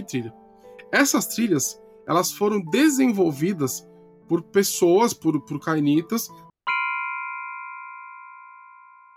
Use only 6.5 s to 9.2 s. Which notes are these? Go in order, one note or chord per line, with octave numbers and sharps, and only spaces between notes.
B5 C6 F6 C7 D7 D#7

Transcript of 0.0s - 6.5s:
de trilha. Essas trilhas, elas foram desenvolvidas por pessoas, por, por cainitas,